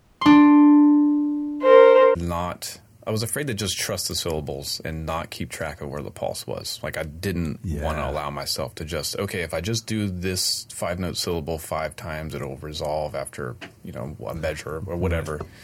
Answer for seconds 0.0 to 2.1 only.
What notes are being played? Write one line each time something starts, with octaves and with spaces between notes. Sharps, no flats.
D4 C6
A#4 C5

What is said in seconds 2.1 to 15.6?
not I was afraid to just trust the syllables and not keep track of where the pulse was. Like I didn't Yeah. want to allow myself to just okay, if I just do this five note syllable five times, it'll resolve after you know a measure or whatever.